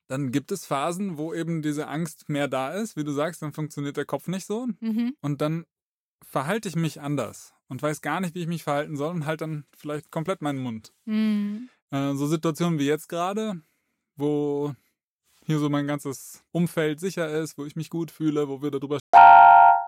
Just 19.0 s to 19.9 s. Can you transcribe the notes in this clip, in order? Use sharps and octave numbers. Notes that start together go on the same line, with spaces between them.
F5 G5 A5 A#5 F6